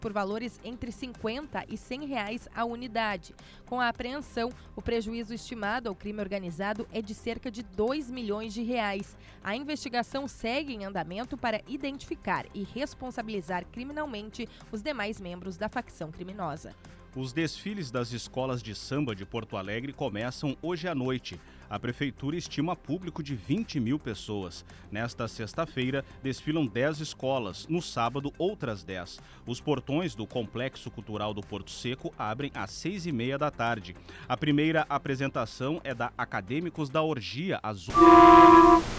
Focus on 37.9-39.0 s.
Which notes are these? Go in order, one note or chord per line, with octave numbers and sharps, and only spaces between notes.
E4 F4 F5 D6